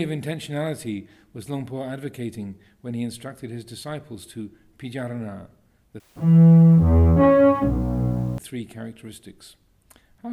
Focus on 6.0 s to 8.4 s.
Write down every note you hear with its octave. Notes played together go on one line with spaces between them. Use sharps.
E3
E2
C#4
B1